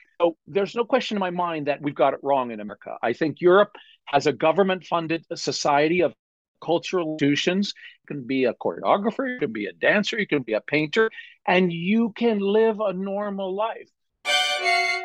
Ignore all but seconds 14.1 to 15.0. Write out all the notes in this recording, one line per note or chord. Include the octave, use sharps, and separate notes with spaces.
D5 F#5 D6 F#6 G6 C7
F#4 F5 C7 C#7